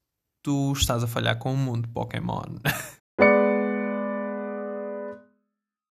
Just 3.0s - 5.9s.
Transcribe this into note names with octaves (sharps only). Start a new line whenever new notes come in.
G#3 B3 D5 C#7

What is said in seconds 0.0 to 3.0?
tu estás a falhar com o mundo Pokémon.